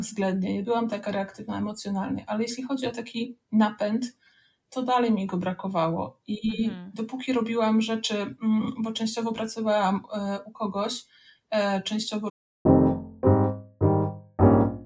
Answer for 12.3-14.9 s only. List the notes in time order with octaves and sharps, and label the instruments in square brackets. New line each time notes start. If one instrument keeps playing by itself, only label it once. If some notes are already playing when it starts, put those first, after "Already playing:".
[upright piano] F1 F2 D#3 G3 C4
G#2 G3 C4
G#2 D#3 G3
A#1 G#2 G3 A#3 C#4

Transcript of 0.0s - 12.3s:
względnie, nie byłam taka reaktywna emocjonalnie, ale jeśli chodzi o taki napęd, to dalej mi go brakowało. I mhm. dopóki robiłam rzeczy, mm, bo częściowo pracowałam e, u kogoś, częściowo